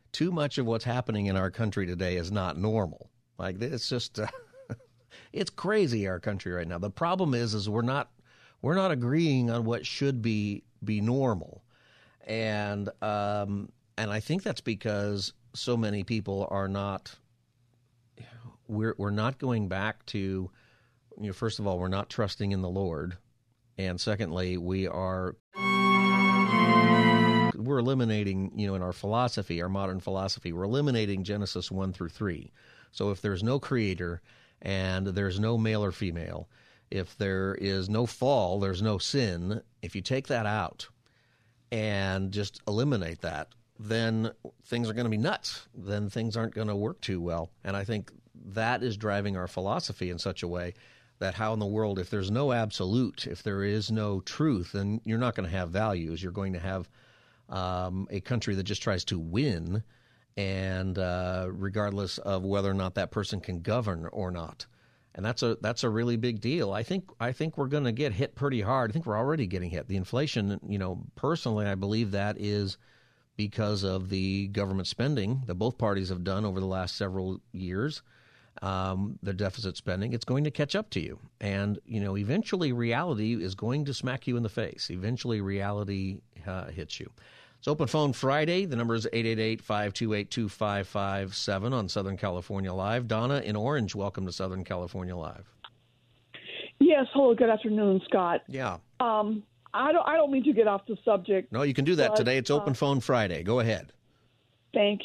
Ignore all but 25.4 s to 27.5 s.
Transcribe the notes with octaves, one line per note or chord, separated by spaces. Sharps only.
B2 G3 C#6
C#6
A#2 F3 A3 C6
B5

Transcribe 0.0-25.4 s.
Too much of what's happening in our country today is not normal. Like it's just, uh, it's crazy our country right now. The problem is, is we're not we're not agreeing on what should be be normal, and um, and I think that's because so many people are not. We're we're not going back to, you know, first of all, we're not trusting in the Lord. And secondly we are